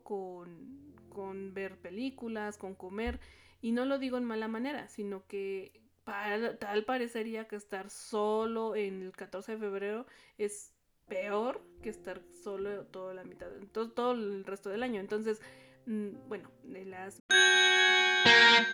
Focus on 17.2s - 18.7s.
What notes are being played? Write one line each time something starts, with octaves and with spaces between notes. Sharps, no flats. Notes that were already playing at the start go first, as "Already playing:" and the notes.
F#4 G#5 G6 G#6
A#3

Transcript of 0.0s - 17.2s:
con, con ver películas, con comer, y no lo digo en mala manera, sino que tal parecería que estar solo en el 14 de febrero es peor que estar solo toda la mitad, todo, todo el resto del año. Entonces, mm, bueno, las